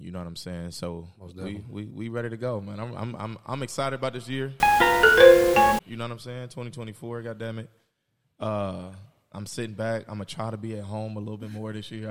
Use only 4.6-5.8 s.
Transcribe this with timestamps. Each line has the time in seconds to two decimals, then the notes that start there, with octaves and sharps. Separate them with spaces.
4.63 G#5
4.80 F4 B4 A#5
5.03 A4 F#6
5.17 F4 B4 C5
5.56 A3 C#5 G#5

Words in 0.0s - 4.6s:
You know what I'm saying? So we, we we ready to go, man. I'm I'm I'm I'm excited about this year.